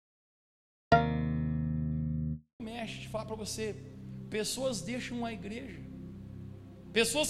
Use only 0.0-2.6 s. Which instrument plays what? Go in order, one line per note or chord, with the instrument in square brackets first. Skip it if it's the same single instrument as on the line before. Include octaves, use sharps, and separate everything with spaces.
[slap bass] D#2 C3 [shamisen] A#4 D5 F5